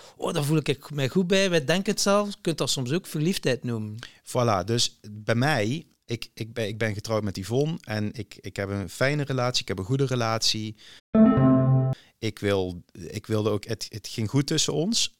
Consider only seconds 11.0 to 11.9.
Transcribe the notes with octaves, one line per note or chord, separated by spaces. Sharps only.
A3
C4
C3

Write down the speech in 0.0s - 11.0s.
oh, daar voel ik mij goed bij, wij denken het zelf, je kunt dat soms ook verliefdheid noemen. Voilà, dus bij mij ik, ik, ben, ik ben getrouwd met Yvonne en ik, ik heb een fijne relatie, ik heb een goede relatie.